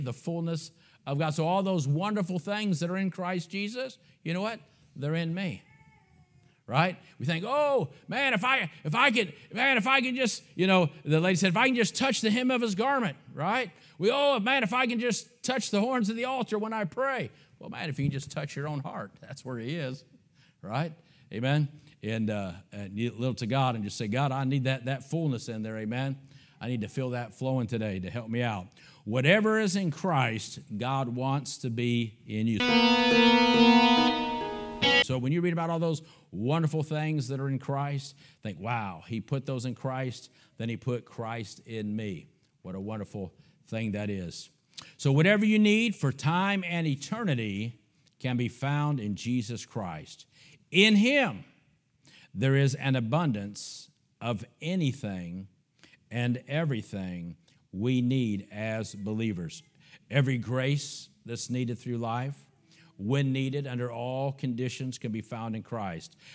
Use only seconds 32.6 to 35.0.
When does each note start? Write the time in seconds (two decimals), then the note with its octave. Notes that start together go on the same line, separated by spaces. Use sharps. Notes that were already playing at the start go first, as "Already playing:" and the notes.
Already playing: B3 B4
32.68 A#3
33.11 A#3
33.54 A#3
33.97 D#4
34.41 G#4
34.83 B3 C#4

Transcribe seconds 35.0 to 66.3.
So when you read about all those wonderful things that are in Christ, think, wow, He put those in Christ, then He put Christ in me. What a wonderful thing that is. So, whatever you need for time and eternity can be found in Jesus Christ. In Him, there is an abundance of anything and everything we need as believers. Every grace that's needed through life, when needed, under all conditions, can be found in Christ.